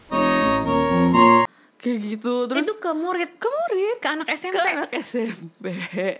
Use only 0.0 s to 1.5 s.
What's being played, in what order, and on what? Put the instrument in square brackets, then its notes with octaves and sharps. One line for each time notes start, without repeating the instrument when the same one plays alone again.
[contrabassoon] F1 [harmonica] D#4 C#5 D#5
[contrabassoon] A1
[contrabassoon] D#1 [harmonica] A#4 C#5
[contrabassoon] F2
[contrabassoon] A#2 [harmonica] C#5 A#5 C6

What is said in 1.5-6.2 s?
Kayak gitu. Terus itu ke murid, ke murid, ke anak SMP. ke anak SMP.